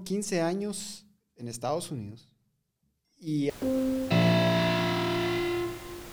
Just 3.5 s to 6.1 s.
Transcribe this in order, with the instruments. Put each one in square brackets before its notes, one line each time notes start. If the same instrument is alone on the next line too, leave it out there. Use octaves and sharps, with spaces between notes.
[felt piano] C4
[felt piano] A#1 [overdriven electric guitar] F4 E5